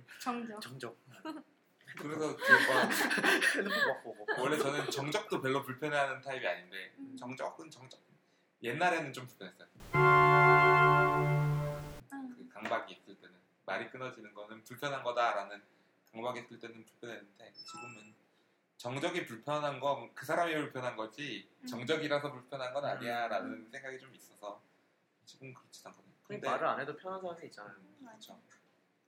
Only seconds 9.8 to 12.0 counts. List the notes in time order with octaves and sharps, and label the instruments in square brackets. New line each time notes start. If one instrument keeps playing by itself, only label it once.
[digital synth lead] D3 [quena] F#4 [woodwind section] F5 A5 C6